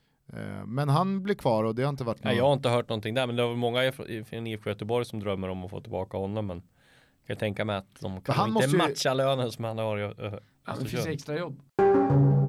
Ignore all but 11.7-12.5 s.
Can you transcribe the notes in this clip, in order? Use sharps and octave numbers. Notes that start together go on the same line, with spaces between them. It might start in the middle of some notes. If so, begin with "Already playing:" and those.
G3 G4
C#4
C#3
G3 C#4